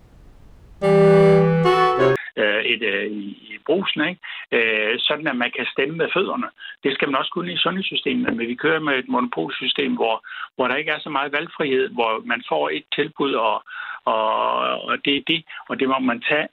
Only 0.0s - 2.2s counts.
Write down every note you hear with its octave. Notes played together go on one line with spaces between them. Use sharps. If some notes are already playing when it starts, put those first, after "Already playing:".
E3 G3
F#4 A4 B4
C3 D#4 F4 C#5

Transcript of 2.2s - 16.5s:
øh, et, øh, i brusen, ikke? Øh, sådan at man kan stemme med fødderne. Det skal man også kunne i sundhedssystemet, men vi kører med et monopolsystem, hvor, hvor der ikke er så meget valgfrihed, hvor man får et tilbud, og, og, og det er det, og det må man tage.